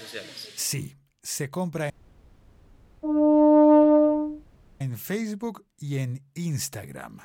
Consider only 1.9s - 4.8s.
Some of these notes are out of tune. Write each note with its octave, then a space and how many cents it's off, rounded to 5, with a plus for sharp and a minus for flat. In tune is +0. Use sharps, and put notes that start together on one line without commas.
D4 +45